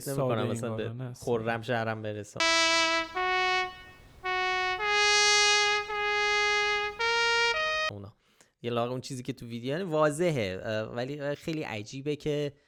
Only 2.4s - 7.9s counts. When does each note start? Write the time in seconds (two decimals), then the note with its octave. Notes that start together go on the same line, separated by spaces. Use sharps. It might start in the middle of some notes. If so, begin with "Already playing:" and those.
Already playing: E4
3.16 F#4
4.25 F#4
4.80 G#4
5.90 G#4
7.00 A#4
7.54 D#5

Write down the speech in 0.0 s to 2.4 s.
فکر نمی‌کنم مثلا به خرم شهرم برسه